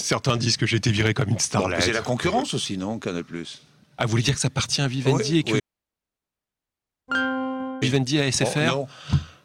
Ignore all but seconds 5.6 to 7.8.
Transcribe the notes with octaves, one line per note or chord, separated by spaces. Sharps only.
C4 F6 G6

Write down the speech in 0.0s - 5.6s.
Certains disent que j'ai été viré comme une Bon, starlet. c'est la concurrence aussi, non, Canal Plus? Ah, vous voulez dire que ça appartient à Vivendi Oui, et que oui.